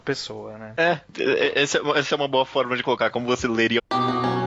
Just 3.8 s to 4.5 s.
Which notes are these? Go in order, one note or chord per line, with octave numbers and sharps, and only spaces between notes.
B2 G4
B2 F#4
F#3 C#4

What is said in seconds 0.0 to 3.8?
pessoa, né? É, é- essa é, uma, essa é uma boa forma de colocar como você leria